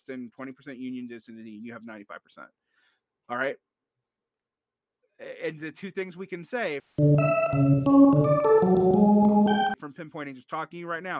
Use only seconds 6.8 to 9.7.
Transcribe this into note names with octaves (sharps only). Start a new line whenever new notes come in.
D3
E5
C#3
C#4
D3
D5
A4
F#3
F#3
G#3
G#3
G5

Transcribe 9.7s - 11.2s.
from pinpointing, just talking right now,